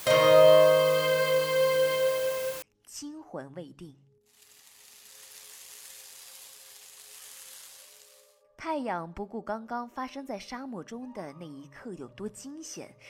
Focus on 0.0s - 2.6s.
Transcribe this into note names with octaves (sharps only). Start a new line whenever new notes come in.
D#3 C5 D#5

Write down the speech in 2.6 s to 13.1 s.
惊魂未定。太阳不顾刚刚发生在沙漠中的那一刻有多惊险，